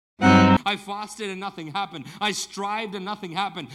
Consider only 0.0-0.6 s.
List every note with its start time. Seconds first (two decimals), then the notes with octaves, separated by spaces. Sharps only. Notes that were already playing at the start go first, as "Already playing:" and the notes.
0.21 G2 F#3 C4 D#4 F#5